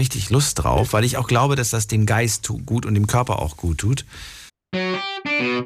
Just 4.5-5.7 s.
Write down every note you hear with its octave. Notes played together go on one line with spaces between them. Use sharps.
F#3
G4
D4
B2